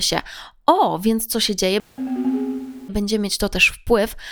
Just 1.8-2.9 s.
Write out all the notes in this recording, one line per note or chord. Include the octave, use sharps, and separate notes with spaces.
C4
B3
F#4
C4
G#4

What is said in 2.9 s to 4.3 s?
Będzie mieć to też wpływ